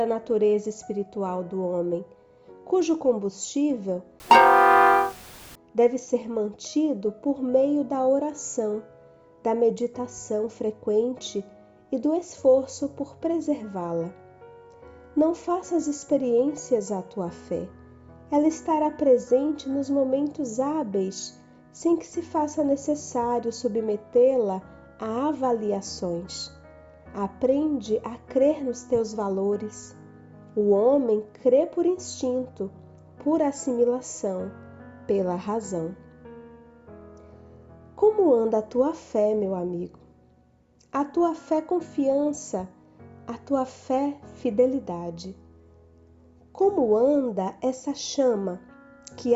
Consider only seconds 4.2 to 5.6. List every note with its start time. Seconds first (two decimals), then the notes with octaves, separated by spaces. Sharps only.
4.31 B3 F4 G4 C5 F#5 A#5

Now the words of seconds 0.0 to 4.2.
natureza espiritual do homem, cujo combustível